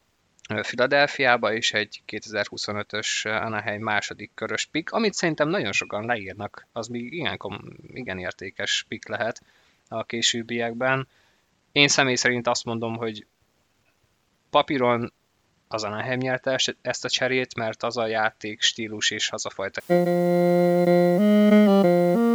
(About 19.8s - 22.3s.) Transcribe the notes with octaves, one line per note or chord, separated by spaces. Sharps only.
F3
F3
F3
G#3
G#3
G3
F3
A#3